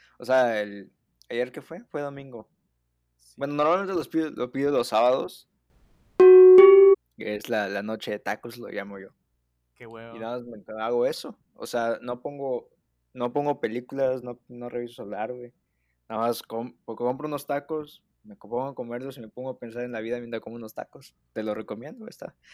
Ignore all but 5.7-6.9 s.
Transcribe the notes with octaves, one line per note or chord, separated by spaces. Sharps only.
F#4
G4